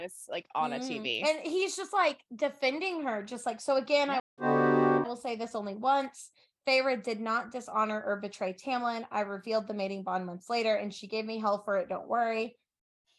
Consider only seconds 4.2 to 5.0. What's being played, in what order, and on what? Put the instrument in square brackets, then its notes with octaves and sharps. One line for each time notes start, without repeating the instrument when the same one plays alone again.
[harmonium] D3 B3 D#4 F#4 G4 C5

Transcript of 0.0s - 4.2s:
this like on mm. a mm-hmm. TV. And he's just like defending her, just like, so again, yeah.